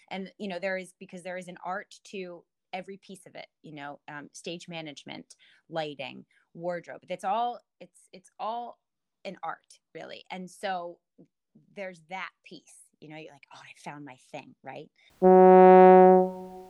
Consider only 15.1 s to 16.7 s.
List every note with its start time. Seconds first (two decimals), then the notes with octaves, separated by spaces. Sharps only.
15.24 F#3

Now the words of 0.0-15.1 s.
And you know there is because there is an art to every piece of it you know um, stage management lighting wardrobe it's all it's it's all an art really. And so there's that piece you know you're like oh i found my thing right?